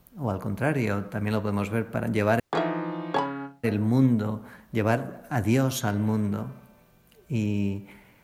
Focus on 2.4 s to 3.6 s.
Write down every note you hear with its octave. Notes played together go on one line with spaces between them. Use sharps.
D3 E3 F3 D#4 F4 E5
C#3 C#4 C#5 A5 B5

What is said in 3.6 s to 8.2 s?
el mundo, llevar a Dios al mundo. Y